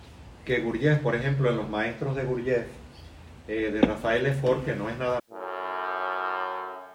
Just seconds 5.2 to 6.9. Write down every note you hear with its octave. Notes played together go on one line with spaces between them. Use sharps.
F#2 A2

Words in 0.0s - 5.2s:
que Gurdjieff, por ejemplo, en los maestros de Gurdjieff, eh, de Rafael Lefort, que no es nada